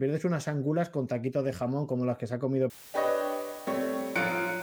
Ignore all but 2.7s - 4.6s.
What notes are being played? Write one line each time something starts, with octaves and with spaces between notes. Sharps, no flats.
D4 G4 B4 C#5 D#5
G3 A3 C4 C#5
F3 F#3 F4 F#6 C#7 D7